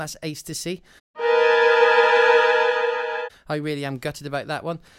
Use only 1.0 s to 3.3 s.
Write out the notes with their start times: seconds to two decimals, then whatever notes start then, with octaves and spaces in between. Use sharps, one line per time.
1.20 A#4 B4 D#5 G#5 A5